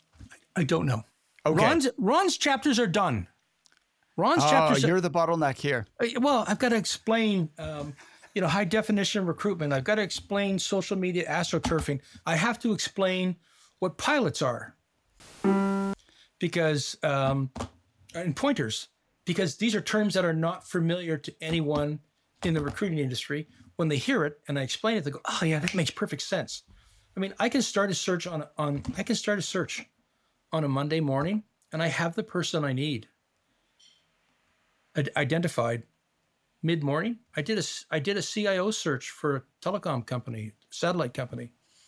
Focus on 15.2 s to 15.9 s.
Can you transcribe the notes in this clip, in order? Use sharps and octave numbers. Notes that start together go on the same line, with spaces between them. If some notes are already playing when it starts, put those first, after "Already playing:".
G3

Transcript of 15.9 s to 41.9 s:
because um, and pointers, because these are terms that are not familiar to anyone in the recruiting industry. When they hear it and I explain it, they go, "Oh yeah, that makes perfect sense." I mean, I can start a search on on I can start a search on a Monday morning, and I have the person I need Id- identified mid morning. I did a I did a CIO search for a telecom company, satellite company.